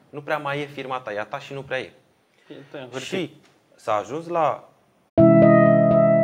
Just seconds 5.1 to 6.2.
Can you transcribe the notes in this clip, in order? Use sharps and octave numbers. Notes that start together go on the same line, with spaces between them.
C3 E3 G#3 C#4 E4 E5
D#5
E5
E5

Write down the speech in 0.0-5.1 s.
Nu prea mai e firma ta, e a ta și nu prea e. e și s-a ajuns la,